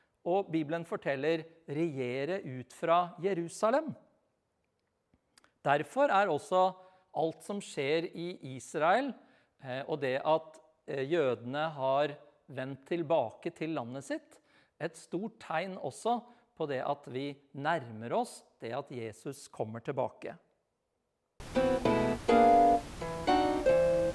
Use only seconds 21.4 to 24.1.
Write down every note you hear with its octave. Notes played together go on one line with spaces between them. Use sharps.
E3 B3 C4 F#4
B2 E3 G#3 A3 B3 E4
A#3 B3 D4 G#4 A#4 F5
E3
C4 D4 D#4 F#4 D5 F#5
E3 C5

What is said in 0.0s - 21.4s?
og Bibelen forteller regjere ut fra Jerusalem. Derfor er også alt som skjer i Israel, eh, og det at eh, jødene har vendt tilbake til landet sitt, et stort tegn også på det at vi nærmer oss det at Jesus kommer tilbake.